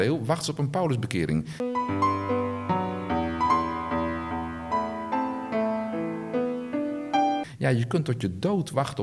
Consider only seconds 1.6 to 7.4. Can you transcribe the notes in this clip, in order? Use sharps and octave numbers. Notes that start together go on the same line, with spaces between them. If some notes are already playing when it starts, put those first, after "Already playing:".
Already playing: B3
B5
G2
C6
B3
F#3
E2
B5
E2 C6
E2
E2
A3 B5
C4 A5
A3
E3
B3
D4
D4 G5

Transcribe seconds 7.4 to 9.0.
Ja, je kunt tot je dood wachten